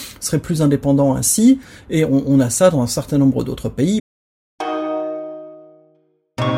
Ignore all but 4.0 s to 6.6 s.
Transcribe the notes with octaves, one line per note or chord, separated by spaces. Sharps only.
D#3 F#4 D#5
C3 D#4 C#6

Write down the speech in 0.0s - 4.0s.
serait plus indépendant ainsi. Et on, a ça dans un certain nombre d'autres pays.